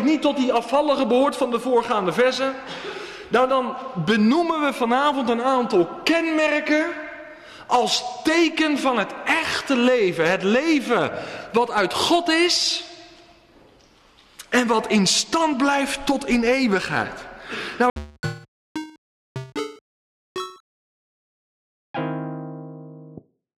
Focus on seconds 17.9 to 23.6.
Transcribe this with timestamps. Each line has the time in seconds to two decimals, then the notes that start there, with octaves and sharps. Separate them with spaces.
17.96 D2
18.23 A#2 D#3 F#6
18.76 D#4
19.36 C3
19.56 D4 G#4 A4
20.36 F#4 C#6 E6
21.94 D#3 C4 E4 F5 G5 G#5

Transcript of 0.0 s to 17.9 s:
niet tot die afvallige behoort van de voorgaande versen? Nou, dan benoemen we vanavond een aantal kenmerken als teken van het echte leven. Het leven wat uit God is en wat in stand blijft tot in eeuwigheid. Nou,